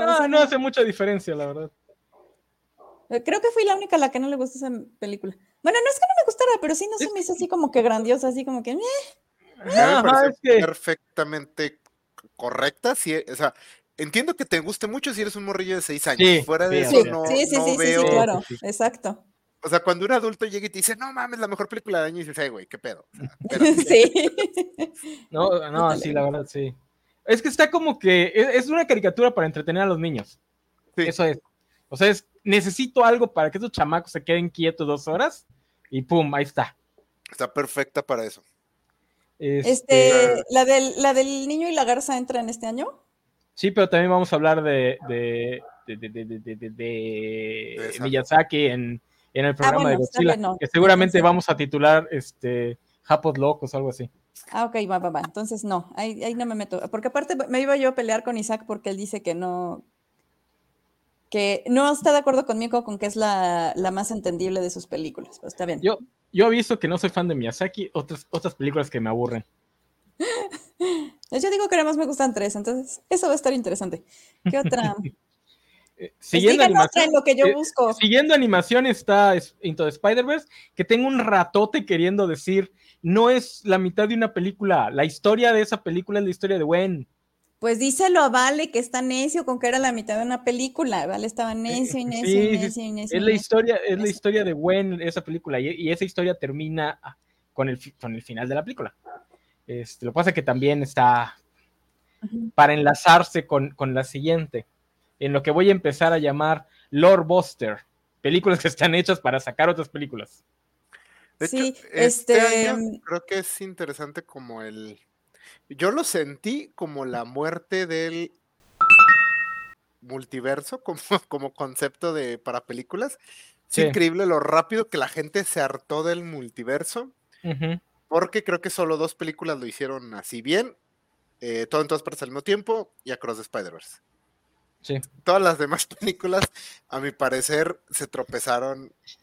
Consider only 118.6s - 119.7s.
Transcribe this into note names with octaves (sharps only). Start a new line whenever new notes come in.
E6
E7
E6
A#6